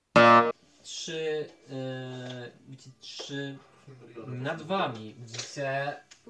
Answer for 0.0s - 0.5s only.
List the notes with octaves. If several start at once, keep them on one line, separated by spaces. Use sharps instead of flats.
A#2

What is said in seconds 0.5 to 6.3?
trzy, e, widzicie, trzy nad wami widzicie?